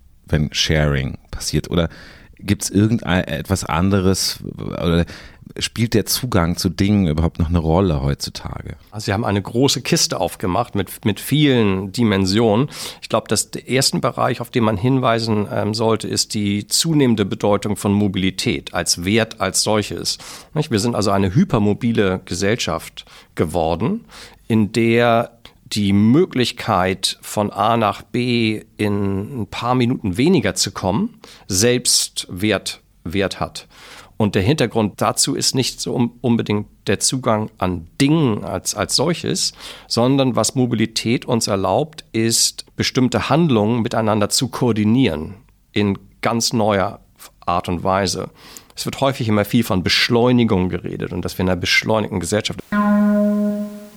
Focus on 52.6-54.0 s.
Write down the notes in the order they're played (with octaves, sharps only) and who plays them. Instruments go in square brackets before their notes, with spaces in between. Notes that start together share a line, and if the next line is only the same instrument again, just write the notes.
[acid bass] G#3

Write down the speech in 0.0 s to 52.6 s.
wenn Sharing passiert. Oder gibt es irgendetwas anderes oder spielt der Zugang zu Dingen überhaupt noch eine Rolle heutzutage? Also Sie haben eine große Kiste aufgemacht mit, mit vielen Dimensionen. Ich glaube, dass der erste Bereich, auf den man hinweisen ähm, sollte, ist die zunehmende Bedeutung von Mobilität als Wert als solches. Wir sind also eine hypermobile Gesellschaft geworden, in der die Möglichkeit, von A nach B in ein paar Minuten weniger zu kommen, selbst Wert, Wert hat. Und der Hintergrund dazu ist nicht so unbedingt der Zugang an Dingen als, als solches, sondern was Mobilität uns erlaubt, ist bestimmte Handlungen miteinander zu koordinieren in ganz neuer Art und Weise. Es wird häufig immer viel von Beschleunigung geredet und dass wir in einer beschleunigten Gesellschaft